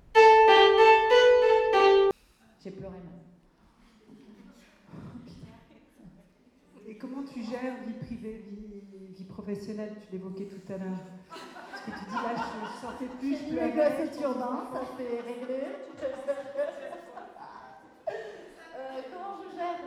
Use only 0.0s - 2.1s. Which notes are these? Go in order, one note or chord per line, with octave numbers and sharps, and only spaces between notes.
A4
G4
A4
B4
A4
G4